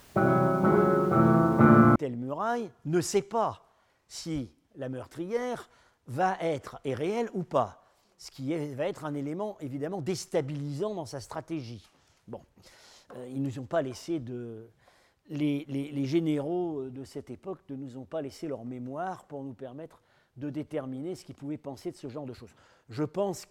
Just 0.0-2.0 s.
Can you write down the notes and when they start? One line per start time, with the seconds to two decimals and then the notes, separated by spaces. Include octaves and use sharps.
0.16 C3 E3 F#3 G3
0.64 D#3 F#3 G#3 C#4 F4
1.11 F2 C3 E3 F3 A3
1.59 A#2 D3 F3 A3